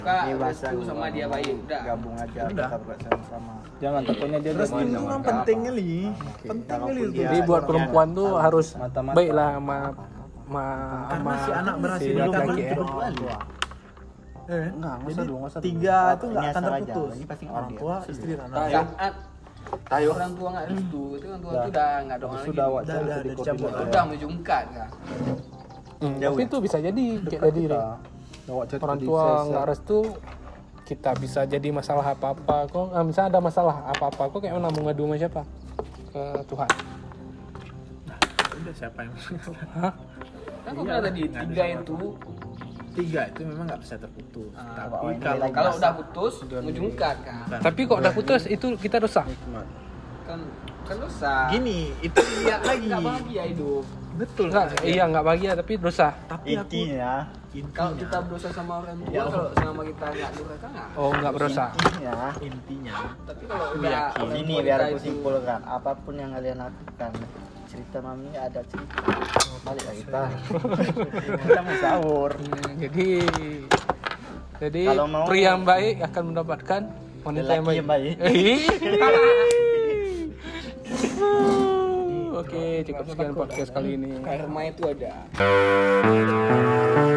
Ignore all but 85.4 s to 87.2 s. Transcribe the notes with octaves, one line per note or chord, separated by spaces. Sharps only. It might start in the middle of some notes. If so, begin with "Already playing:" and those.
Already playing: G2 B4
A2 A4
B4
A4
B2
D3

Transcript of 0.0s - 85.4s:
suka Ini bahasa sama dia baik. Udah. Gabung aja Udah. kita sama. Jangan takutnya dia Terus jadi itu memang penting kali. Penting kali itu. Jadi buat perempuan tuh harus mata-mata. baik lah sama sama Karena sama si anak berhasil si nikah laki-laki ya. belum orang tua. Eh, Enggak, nggak Jadi usah dulu, nggak usah tiga itu nggak ini akan terputus. Ini pasti Orang tua, istri, dan anak. Saat orang tua nggak restu, itu orang tua itu udah nggak ada lagi. Sudah awak Udah, cari udah, tadi udah menjungkat kan. Hmm, Jauh tapi ya? itu bisa jadi kayak tadi. cari orang tua nggak restu kita bisa jadi masalah apa apa kok ah, misalnya ada masalah apa apa kok kayak mana mau ngadu sama siapa? Ke Tuhan. Udah siapa yang Hah? Kan aku bilang tadi tiga itu tiga itu memang nggak bisa terputus. Ah, Tapi ini kalau kalau udah putus menjungkat kan. Bukan. tapi kok udah putus itu kita dosa Kan kan dosa. gini itu lihat lagi. Nggak bahagia hidup. Betul. nggak iya nggak bahagia tapi dosa Tapi aku Intinya, Kalau intinya, kita berusaha sama orang tua, Ya. kalau selama kita nggak durhaka nggak. oh nggak berdosa intinya. intinya Tapi kalau Aku udah Ini biar aku simpulkan. Apa pun yang kalian lakukan, cerita mami ada cerita. Balik lah kita. kita mau sahur. Hmm, jadi jadi Kalau mau- pria yang baik akan mendapatkan wanita yang baik, yang Oke, cukup sekian podcast kali ini. karma itu ada.